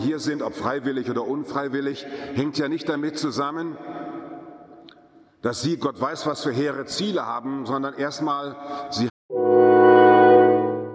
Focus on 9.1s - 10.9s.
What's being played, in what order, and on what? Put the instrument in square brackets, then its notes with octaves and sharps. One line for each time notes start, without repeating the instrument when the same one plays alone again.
[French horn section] A2 D#3 F#4 B4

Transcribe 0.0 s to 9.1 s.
hier sind, ob freiwillig oder unfreiwillig, hängt ja nicht damit zusammen, dass sie Gott weiß, was für hehre Ziele haben, sondern erstmal, sie